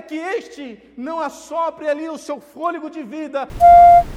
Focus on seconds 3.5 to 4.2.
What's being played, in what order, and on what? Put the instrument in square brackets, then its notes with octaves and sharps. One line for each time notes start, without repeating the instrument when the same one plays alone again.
[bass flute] F5